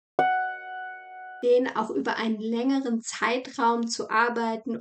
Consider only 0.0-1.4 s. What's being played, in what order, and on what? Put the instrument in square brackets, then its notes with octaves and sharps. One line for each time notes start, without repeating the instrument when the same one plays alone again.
[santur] F#5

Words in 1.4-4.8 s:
denen auch über einen längeren Zeitraum zu arbeiten